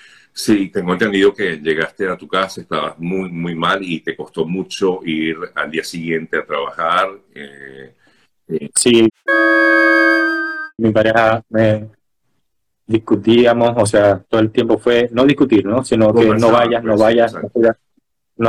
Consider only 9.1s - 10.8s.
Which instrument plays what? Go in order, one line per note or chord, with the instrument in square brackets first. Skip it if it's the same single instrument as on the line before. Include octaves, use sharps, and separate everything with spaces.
[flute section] D#4 D#6 G6 [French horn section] E4 [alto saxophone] C#5